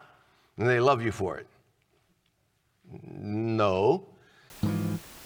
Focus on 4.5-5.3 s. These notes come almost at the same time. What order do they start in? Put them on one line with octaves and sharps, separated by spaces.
G#2 E3 F3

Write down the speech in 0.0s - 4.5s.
And they love you for it. No.